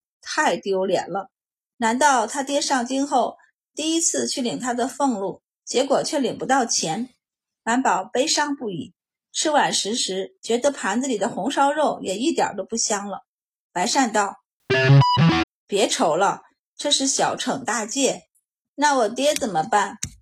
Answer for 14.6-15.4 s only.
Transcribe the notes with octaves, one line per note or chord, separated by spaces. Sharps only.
G4 E5
C#3
B5
C3 E3
E4 F#5